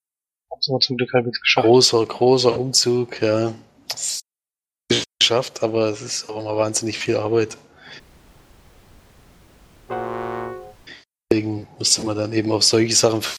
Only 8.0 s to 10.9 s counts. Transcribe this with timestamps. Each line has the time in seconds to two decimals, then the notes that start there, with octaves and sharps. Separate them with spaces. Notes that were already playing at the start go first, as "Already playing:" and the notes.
9.90 A#2 F#4 G#4 C5 F#5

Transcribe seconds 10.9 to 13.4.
Deswegen musste man dann eben auf solche Sachen